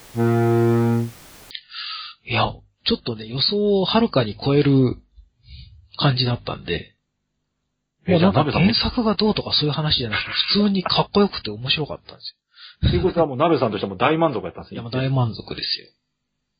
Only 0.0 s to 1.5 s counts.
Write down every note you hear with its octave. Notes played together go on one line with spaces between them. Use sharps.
A#2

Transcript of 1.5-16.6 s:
いや、ちょっとね、予想をはるかに超える感じだったんで、えもうなんか原作がどうとかそういう話じゃなくて、普通にかっこよくて面白かったんですということはもう鍋さんとしても大満足やったんですよ。いや、よ。もう大満足ですよ。